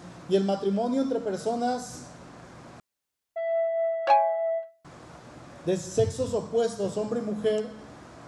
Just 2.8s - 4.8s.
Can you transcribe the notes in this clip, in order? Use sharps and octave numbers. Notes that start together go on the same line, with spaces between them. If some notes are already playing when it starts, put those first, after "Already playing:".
E5
C#5 G5 G#5